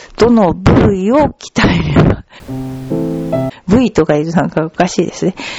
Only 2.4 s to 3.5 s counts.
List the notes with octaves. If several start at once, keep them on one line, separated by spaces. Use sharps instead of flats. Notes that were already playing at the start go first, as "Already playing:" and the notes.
C3
E3 A3 C4 E4
C3 E5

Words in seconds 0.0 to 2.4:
どの部位を鍛えれば、